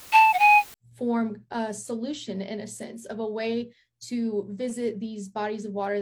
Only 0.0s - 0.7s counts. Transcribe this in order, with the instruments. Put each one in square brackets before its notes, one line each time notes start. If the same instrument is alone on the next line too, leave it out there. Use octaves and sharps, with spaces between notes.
[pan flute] A5
F#5
G#5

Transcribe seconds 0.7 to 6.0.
form a solution in a sense of a way to visit these bodies of water